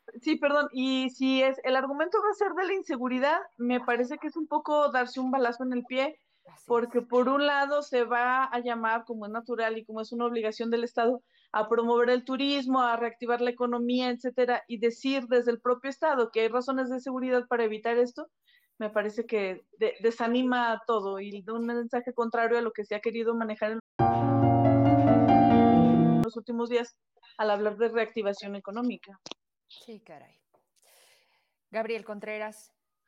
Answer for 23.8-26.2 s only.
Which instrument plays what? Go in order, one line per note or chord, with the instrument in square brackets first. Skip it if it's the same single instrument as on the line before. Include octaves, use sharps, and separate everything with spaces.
[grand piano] A#2 F5 G5
C#4
A#2 F5
C#4 E5
D4 F5
A#3 E5 F#5
F3 F5 G5
A#3
E3
E3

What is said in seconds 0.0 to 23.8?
Sí, perdón, y si es el argumento va a ser de la inseguridad, me parece que es un poco darse un balazo en el pie, porque por un lado se va a llamar, como es natural y como es una obligación del Estado, a promover el turismo, a reactivar la economía, etcétera, y decir desde el propio Estado que hay razones de seguridad para evitar esto, me parece que desanima todo y da un mensaje contrario a lo que se ha querido manejar en